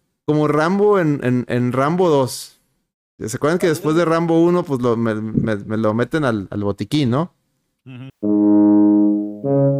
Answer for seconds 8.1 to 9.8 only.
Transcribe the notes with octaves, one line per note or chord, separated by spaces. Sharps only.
G#2
C#3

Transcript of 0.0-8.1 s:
como Rambo en, en, en Rambo 2. ¿Se acuerdan que después de Rambo 1, pues lo, me, me- me lo meten al, al botiquín, ¿no?